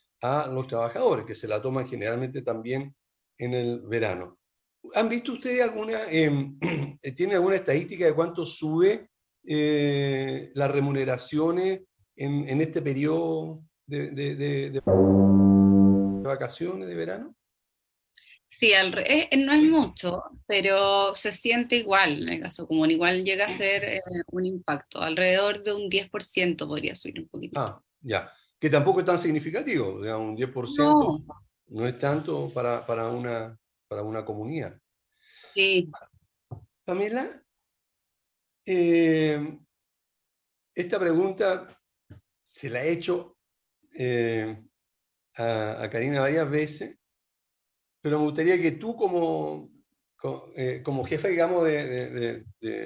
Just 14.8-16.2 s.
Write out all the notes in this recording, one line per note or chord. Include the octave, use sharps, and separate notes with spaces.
G2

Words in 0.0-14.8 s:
a los trabajadores, que se la toman generalmente también en el verano. ¿Han visto ustedes alguna, em, tiene alguna estadística de cuánto sube las remuneraciones en, este periodo de